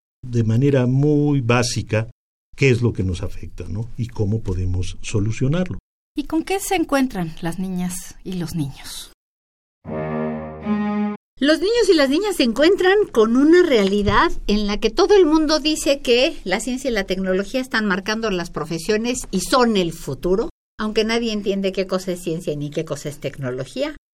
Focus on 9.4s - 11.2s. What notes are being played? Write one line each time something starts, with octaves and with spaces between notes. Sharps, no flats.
D#2
G#3